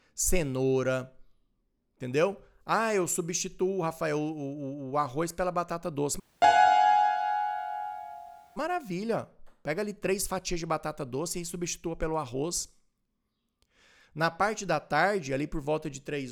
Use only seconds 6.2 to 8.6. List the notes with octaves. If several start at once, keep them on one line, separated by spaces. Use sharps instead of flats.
F5 F#5 G#5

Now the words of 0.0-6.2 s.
cenoura, entendeu? Ah, eu substituo, Rafael, o, o, o arroz pela batata doce.